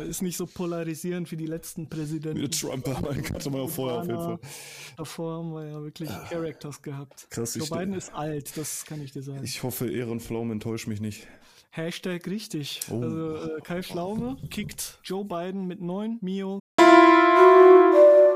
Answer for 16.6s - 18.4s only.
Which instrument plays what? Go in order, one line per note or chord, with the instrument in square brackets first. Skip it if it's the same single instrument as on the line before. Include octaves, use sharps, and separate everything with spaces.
[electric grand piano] E4 F4 B5
[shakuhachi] F#4
D5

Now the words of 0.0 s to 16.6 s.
ist nicht so polarisierend wie die letzten Präsidenten. Mit Trump kannte man auch vorher auf jeden Fall. Davor haben wir ja wirklich Characters gehabt. Krass, Joe ich- Biden ist alt, das kann ich dir sagen. Ich hoffe, Ehrenpflaume enttäuscht mich nicht. Hashtag richtig. Oh. Also äh, Kai Pflaume kickt Joe Biden mit 9 Mio